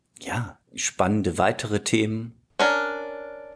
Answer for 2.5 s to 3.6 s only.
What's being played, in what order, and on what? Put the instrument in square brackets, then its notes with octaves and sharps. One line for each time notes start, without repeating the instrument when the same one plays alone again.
[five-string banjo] C#4 D4 A#4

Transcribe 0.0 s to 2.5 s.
ja, spannende weitere Themen,